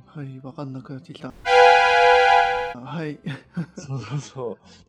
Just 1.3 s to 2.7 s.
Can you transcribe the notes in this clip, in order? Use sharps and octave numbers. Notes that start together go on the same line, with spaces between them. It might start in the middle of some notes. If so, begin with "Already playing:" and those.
B4 F5 G5 G#5